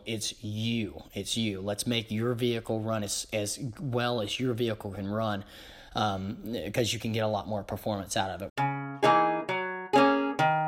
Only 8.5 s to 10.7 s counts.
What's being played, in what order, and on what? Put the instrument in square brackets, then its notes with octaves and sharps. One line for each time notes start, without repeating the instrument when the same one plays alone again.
[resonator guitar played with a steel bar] C#3
E3 A#3 D#4 G#4
F#3
A#3 C#4 G#4
D#3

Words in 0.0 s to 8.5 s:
It's you. It's you. Let's make your vehicle run as, as well as your vehicle can run because um, you can get a lot more performance out of it.